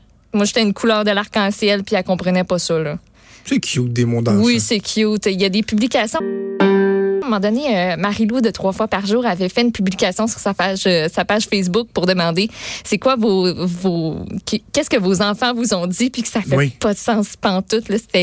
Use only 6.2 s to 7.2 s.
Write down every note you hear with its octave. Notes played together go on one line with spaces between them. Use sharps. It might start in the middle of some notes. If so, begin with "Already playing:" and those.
Already playing: G3 A#3
G3 G4